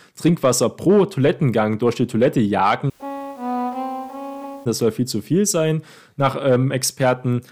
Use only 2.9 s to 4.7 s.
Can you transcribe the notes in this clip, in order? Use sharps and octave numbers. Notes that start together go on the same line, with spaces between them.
C#4
B3
C4
C#4